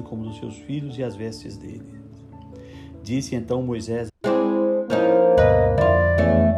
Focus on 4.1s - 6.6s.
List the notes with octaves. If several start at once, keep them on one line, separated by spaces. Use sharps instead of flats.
G#3 C4 D4 E4
F3 A#3 C#4 D#4 E4
D2 G2 B2 B4 D#5
F2 D3 E4 F4 D5
E2 A3 C#4